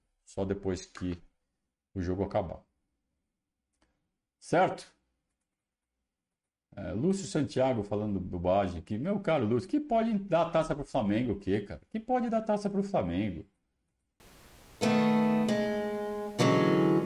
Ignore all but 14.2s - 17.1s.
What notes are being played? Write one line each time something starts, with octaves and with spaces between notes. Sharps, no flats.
D#3 A3 B3 A4
G#3
D3 E3 F#3 G#3 C#4